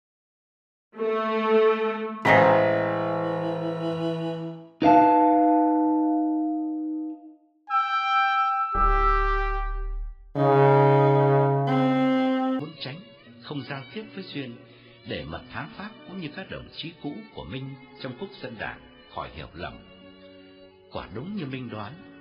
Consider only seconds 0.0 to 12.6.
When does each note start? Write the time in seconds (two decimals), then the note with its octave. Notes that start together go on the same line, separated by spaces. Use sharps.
0.98 A3
2.25 A1 E3 G#3 C5 D#5 G5 A#5 B6
4.82 D#4 B4 F5 A5
7.70 G5 E6
8.75 D1 G4
10.36 C#3 D#4
11.67 C4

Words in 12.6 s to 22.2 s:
muốn tránh, không giao tiếp với Duyên, để mật thám pháp cũng như các đồng chí cũ của Minh trong quốc dân đảng khỏi hiểu lầm. Quả đúng như Minh đoán,